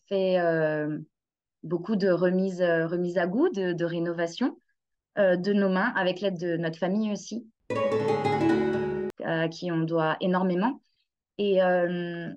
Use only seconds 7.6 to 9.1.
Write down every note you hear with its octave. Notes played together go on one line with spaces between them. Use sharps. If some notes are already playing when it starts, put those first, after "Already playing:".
B4
G#3 C#5
A4
D3
G#4
D2 G#4
F#4
E4
D2 F#4
G#3